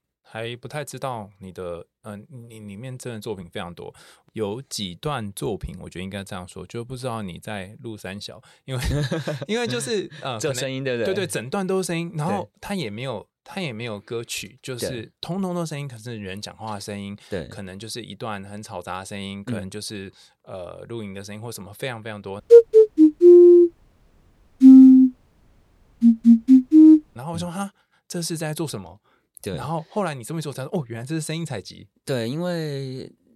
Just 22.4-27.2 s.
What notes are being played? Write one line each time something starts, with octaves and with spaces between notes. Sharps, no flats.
A#4
A4
D#4
F4
C4
A#3
A#3
C4
D#4